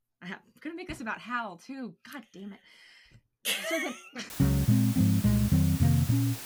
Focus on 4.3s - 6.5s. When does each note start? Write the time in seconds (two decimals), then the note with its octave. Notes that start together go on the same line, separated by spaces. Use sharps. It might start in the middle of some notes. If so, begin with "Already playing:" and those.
4.40 C#2 C#3 F#3 C#4
4.68 A#2 G#3 C4
4.96 G#2 F3 G#3 C4
5.24 C2 A#2 G#3
5.52 F2 D#3 F#3 C4
5.80 F2 C3 D#3 A#3
6.09 A#2 G#3 C#4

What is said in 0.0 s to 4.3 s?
I'm going to make this about Hal too. God damn it. So then,